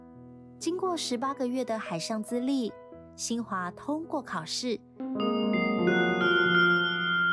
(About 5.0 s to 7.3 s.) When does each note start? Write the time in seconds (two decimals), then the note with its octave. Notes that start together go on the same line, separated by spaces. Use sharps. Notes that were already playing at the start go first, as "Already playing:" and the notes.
Already playing: C4
5.15 G#3
5.20 A#3 D#6
5.43 G#3
5.53 F#3 C7
5.78 F3
5.87 F#3 F#6
6.21 F3 F6
6.45 F3
6.55 F6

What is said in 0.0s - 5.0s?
经过十八个月的海上资历，新华通过考试，